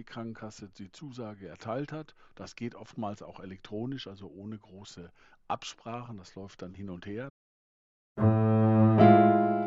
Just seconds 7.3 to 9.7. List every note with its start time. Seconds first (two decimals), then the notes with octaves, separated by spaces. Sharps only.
8.19 A2
8.98 G#3 E4 F4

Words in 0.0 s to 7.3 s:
die Krankenkasse die Zusage erteilt hat, das geht oftmals auch elektronisch, also ohne große Absprachen, das läuft dann hin und her.